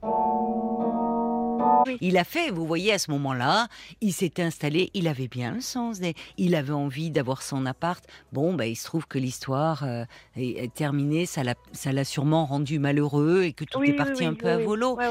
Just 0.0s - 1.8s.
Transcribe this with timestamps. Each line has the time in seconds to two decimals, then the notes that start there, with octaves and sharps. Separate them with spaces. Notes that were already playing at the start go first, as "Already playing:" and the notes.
0.03 A#2 F#3 A3
0.80 F#3 A#3 D#4
1.58 D3 F#3 B3 D4